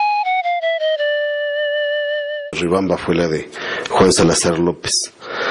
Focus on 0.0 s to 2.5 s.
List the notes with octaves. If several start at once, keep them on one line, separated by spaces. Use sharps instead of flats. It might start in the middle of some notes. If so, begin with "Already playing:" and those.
Already playing: G#5
F#5
F5
E5
D#5
D5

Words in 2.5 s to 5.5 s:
Ribamba fue la de Juan Salazar López.